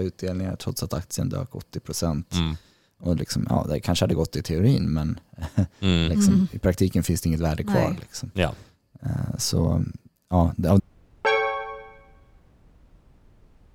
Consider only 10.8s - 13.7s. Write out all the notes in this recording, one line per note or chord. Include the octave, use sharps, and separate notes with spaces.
A4 C#5 G5 C#6